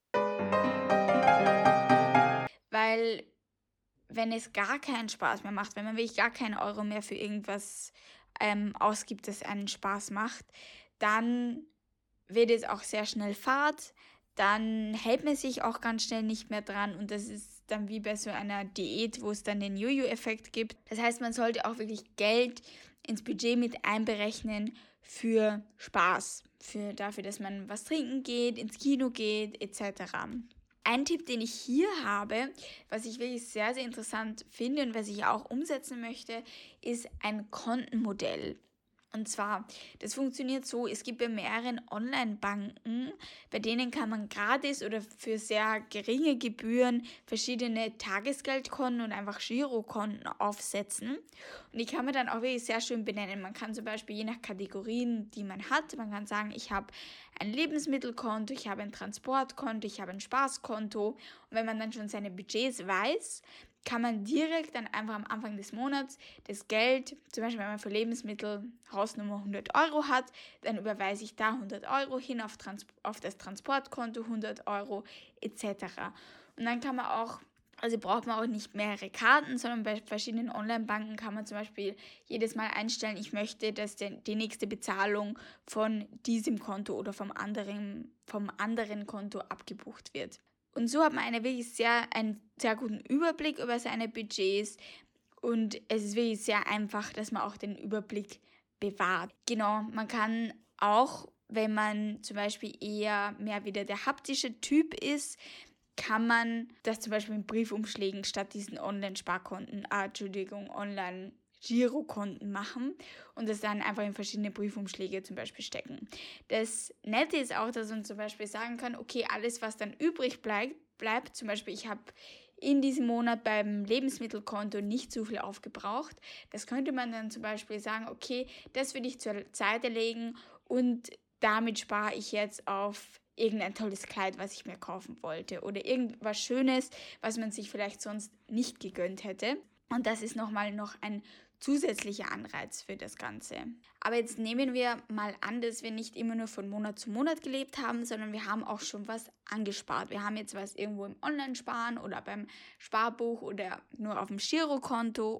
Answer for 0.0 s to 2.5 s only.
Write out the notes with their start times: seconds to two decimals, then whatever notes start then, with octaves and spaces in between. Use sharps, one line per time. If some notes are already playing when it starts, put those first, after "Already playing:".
0.14 G#3 B4 D5
0.39 G2
0.52 C5 D#5
0.64 C4
0.90 G3 D#5 G5
1.08 D5 F5
1.14 C4
1.23 G5
1.27 F5 G#5
1.39 G3
1.46 D#5 G5
1.65 C3 D#5 G5
1.89 C3 D#5 G5
2.15 C3 F5 G#5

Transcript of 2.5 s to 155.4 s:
weil wenn es gar keinen Spaß mehr macht, wenn man wirklich gar keinen Euro mehr für irgendwas ähm, ausgibt, das einen Spaß macht, dann wird es auch sehr schnell Fahrt, dann hält man sich auch ganz schnell nicht mehr dran und das ist dann wie bei so einer Diät, wo es dann den Jojo-Effekt gibt. Das heißt, man sollte auch wirklich Geld ins Budget mit einberechnen für Spaß, für dafür, dass man was trinken geht, ins Kino geht, etc. Ein Tipp, den ich hier habe, was ich wirklich sehr, sehr interessant finde und was ich auch umsetzen möchte, ist ein Kontenmodell. Und zwar, das funktioniert so, es gibt bei mehreren Online-Banken, bei denen kann man gratis oder für sehr geringe Gebühren verschiedene Tagesgeldkonten und einfach Girokonten aufsetzen. Und die kann man dann auch wirklich sehr schön benennen. Man kann zum Beispiel je nach Kategorien, die man hat, man kann sagen, ich habe ein Lebensmittelkonto, ich habe ein Transportkonto, ich habe ein Spaßkonto. Und wenn man dann schon seine Budgets weiß, kann man direkt dann einfach am Anfang des Monats das Geld, zum Beispiel wenn man für Lebensmittel Hausnummer 100 Euro hat, dann überweise ich da 100 Euro hin auf, Trans auf das Transportkonto 100 Euro etc. Und dann kann man auch, also braucht man auch nicht mehrere Karten, sondern bei verschiedenen Online-Banken kann man zum Beispiel jedes Mal einstellen, ich möchte, dass der, die nächste Bezahlung von diesem Konto oder vom anderen, vom anderen Konto abgebucht wird. Und so hat man eine wirklich sehr, einen sehr guten Überblick über seine Budgets und es ist wirklich sehr einfach, dass man auch den Überblick bewahrt. Genau, man kann auch, wenn man zum Beispiel eher mehr wieder der haptische Typ ist, kann man das zum Beispiel in Briefumschlägen statt diesen Online-Sparkonten, ah, Entschuldigung, Online- Girokonten machen und das dann einfach in verschiedene Briefumschläge zum Beispiel stecken. Das Nette ist auch, dass man zum Beispiel sagen kann, okay, alles, was dann übrig bleibt, bleibt zum Beispiel, ich habe in diesem Monat beim Lebensmittelkonto nicht so viel aufgebraucht. Das könnte man dann zum Beispiel sagen, okay, das würde ich zur Seite legen und damit spare ich jetzt auf irgendein tolles Kleid, was ich mir kaufen wollte oder irgendwas Schönes, was man sich vielleicht sonst nicht gegönnt hätte. Und das ist nochmal noch ein zusätzlicher Anreiz für das Ganze. Aber jetzt nehmen wir mal an, dass wir nicht immer nur von Monat zu Monat gelebt haben, sondern wir haben auch schon was angespart. Wir haben jetzt was irgendwo im Online-Sparen oder beim Sparbuch oder nur auf dem Girokonto